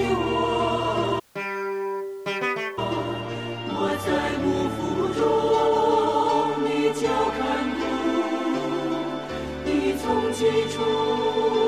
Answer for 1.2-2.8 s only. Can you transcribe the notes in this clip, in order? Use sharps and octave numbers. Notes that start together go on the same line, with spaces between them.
G3
G3
B3
A3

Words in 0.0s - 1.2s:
我，